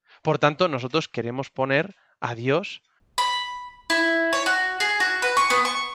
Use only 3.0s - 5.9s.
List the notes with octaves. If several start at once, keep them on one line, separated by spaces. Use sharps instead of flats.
B5
E4
C#5
F#4
G#4
F#4
B4
C#6
B3
C#6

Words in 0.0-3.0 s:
Por tanto, nosotros queremos poner a Dios